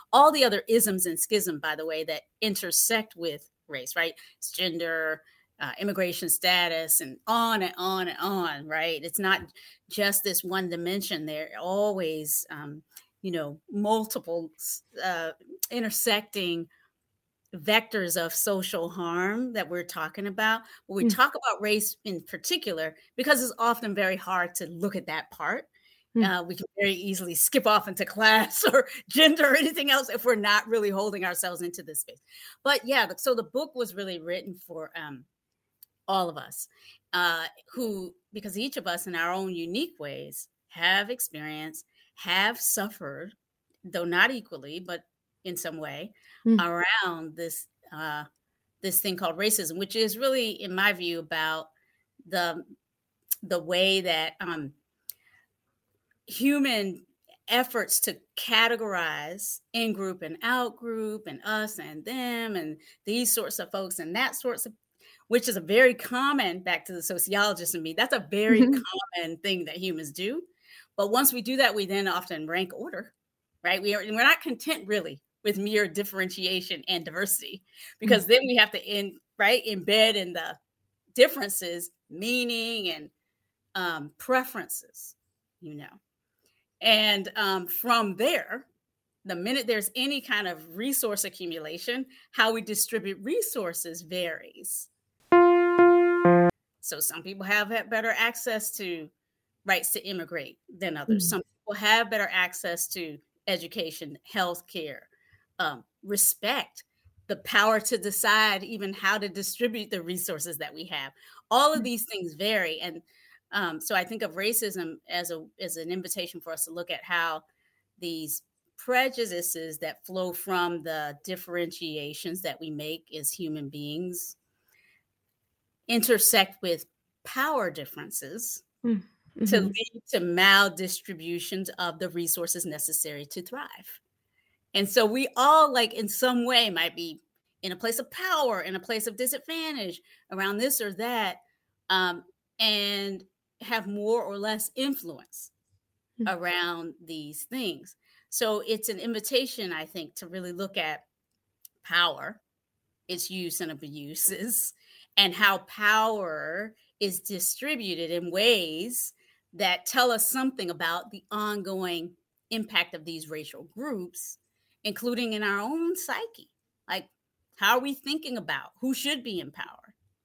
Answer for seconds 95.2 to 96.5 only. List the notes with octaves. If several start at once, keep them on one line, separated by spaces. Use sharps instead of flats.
F4
F4
F3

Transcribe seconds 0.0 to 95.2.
all the other isms and schism by the way that intersect with race right it's gender uh, immigration status and on and on and on right it's not just this one dimension there are always um, you know multiple uh, intersecting vectors of social harm that we're talking about. When we mm. talk about race in particular, because it's often very hard to look at that part, mm. uh, we can very easily skip off into class or gender or anything else if we're not really holding ourselves into this space. But yeah, so the book was really written for um, all of us uh, who, because each of us in our own unique ways have experienced, have suffered, though not equally, but in some way mm. around this uh, this thing called racism, which is really, in my view, about the the way that um, human efforts to categorize in group and out group and us and them and these sorts of folks and that sorts of which is a very common back to the sociologist in me that's a very mm-hmm. common thing that humans do but once we do that we then often rank order right we are, we're not content really with mere differentiation and diversity because mm-hmm. then we have to in right embed in the differences meaning and um, preferences you know and um, from there the minute there's any kind of resource accumulation how we distribute resources varies